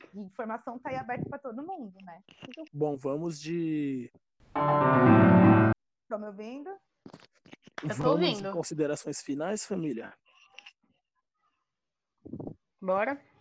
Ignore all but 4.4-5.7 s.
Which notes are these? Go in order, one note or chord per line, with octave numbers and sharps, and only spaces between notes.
D3
D3
C3
B2
A2
G2
G2
A2